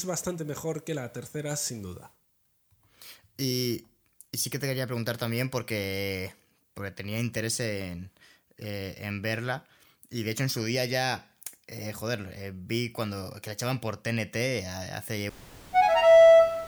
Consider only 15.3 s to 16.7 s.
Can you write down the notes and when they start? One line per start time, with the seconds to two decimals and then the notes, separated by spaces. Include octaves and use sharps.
15.74 F#5
15.81 G#5
15.88 E5
15.95 A#5
16.02 E5